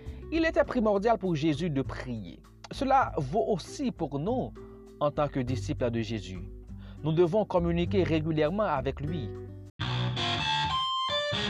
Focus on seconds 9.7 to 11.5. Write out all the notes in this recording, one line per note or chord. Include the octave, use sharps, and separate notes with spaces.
B1
B3 F4
D2 A5
C6
D5
C2 G#3